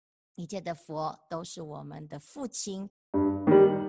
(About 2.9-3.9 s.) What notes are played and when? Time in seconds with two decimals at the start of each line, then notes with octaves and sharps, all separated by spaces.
3.14 G2
3.47 D#3 G3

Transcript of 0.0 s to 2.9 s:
一切的佛都是我们的父亲。